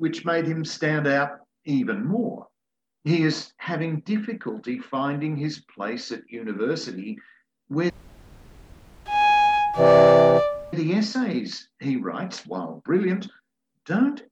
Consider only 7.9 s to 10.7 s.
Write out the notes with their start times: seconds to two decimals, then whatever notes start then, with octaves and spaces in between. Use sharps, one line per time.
9.09 G#5
9.77 C3 E3 D5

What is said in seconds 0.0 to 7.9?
which made him stand out even more. He is having difficulty finding his place at university, where